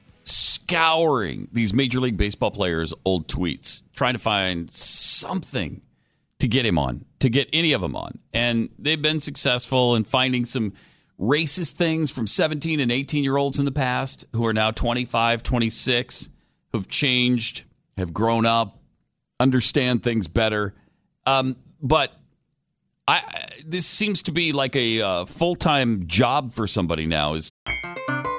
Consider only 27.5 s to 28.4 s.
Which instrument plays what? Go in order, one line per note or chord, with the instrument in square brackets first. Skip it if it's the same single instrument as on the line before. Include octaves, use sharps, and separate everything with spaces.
[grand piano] C7 C#7 G7
[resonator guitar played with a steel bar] F3
C5
C3 D4
[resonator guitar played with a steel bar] B4 [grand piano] C6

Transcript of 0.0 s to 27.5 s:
scouring these Major League Baseball players' old tweets, trying to find something to get him on, to get any of them on. And they've been successful in finding some racist things from 17 and 18 year olds in the past who are now 25, 26, who've changed, have grown up, understand things better. Um, but I, this seems to be like a uh, full time job for somebody now is